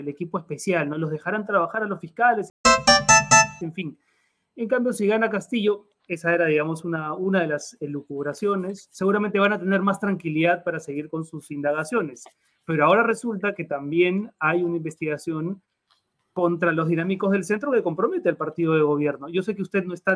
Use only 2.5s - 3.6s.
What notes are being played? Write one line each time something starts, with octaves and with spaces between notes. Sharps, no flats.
C5 E5
D5 G5
E5 A5
E5 A5